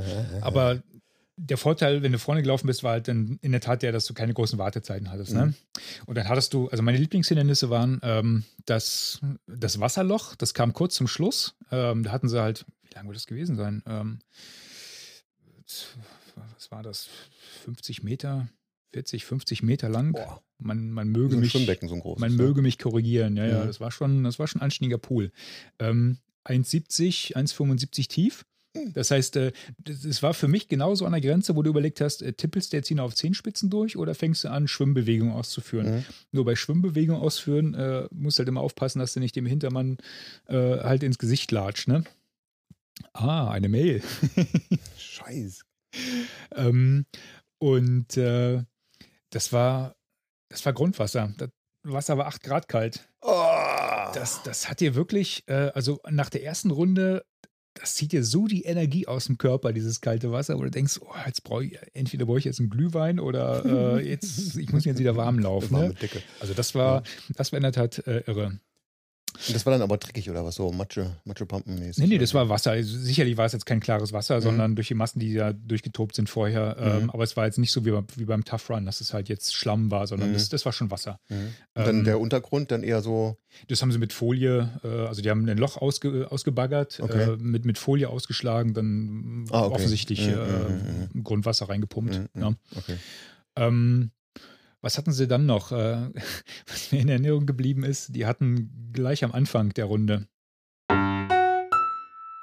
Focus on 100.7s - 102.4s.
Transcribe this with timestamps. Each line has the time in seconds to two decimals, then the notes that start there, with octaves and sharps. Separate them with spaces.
100.90 G2
101.30 F#4
101.72 E6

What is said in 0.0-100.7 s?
Aber der Vorteil, wenn du vorne gelaufen bist, war halt dann in der Tat der, dass du keine großen Wartezeiten hattest. Ne? Und dann hattest du, also meine Lieblingshindernisse waren ähm, das, das Wasserloch, das kam kurz zum Schluss. Ähm, da hatten sie halt, wie lange wird das gewesen sein? Ähm, was war das? 50 Meter, 40, 50 Meter lang. Boah. Man, man möge mich. Schwimmbecken, so ein großes. Man ne? möge mich korrigieren, ja, ja, Mhm. das war schon, das war schon ein anständiger Pool. Ähm, 1,70, 1,75 tief. Das heißt, äh, es war für mich genauso an der Grenze, wo du überlegt hast, äh, tippelst du jetzt hier noch auf Zehenspitzen durch oder fängst du an, Schwimmbewegungen auszuführen? Mhm. Nur bei Schwimmbewegungen ausführen äh, musst du halt immer aufpassen, dass du nicht dem Hintermann äh, halt ins Gesicht latscht, ne? Ah, eine Mail. Scheiße. Ähm, und äh, das war, das war Grundwasser. Das Wasser war 8 Grad kalt. Oh. Das, das hat dir wirklich, äh, also nach der ersten Runde, das zieht dir so die Energie aus dem Körper, dieses kalte Wasser, wo du denkst, oh, jetzt brauche ich, entweder brauche ich jetzt einen Glühwein oder äh, jetzt, ich muss jetzt wieder warm laufen. Ne? Also das war, das war in der Tat äh, irre. Und das war dann aber dreckig oder was? So Matsche, Matschepampenmäßig? Nee, nee, das war Wasser. Also sicherlich war es jetzt kein klares Wasser, Mhm. sondern durch die Massen, die da durchgetobt sind vorher. Ähm, Mhm. aber es war jetzt nicht so wie, beim- wie beim Tough Run, dass es halt jetzt Schlamm war, sondern Mhm. das, das war schon Wasser. Mhm. Und dann Ähm, der Untergrund dann eher so. Das haben sie mit Folie, äh, also die haben ein Loch ausge, ausgebaggert, Okay. äh, mit, mit Folie ausgeschlagen, dann Ah, okay. offensichtlich Mhm, äh, mhm, Grundwasser reingepumpt. Ja. Okay. Ähm, was hatten sie dann noch? Äh, was mir in Erinnerung geblieben ist, die hatten gleich am Anfang der Runde